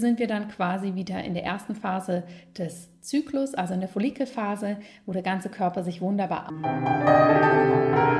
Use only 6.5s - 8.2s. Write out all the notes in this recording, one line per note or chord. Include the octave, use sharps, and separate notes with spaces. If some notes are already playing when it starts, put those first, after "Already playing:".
Already playing: D#3
C3 G5
D2 G5
D5
D2 D#5
D#3 A4
G4
A4
C3
D2
D2 A#4